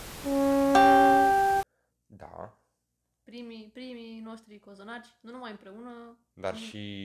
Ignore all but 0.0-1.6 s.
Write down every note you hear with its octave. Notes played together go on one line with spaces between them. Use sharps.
C#4
G4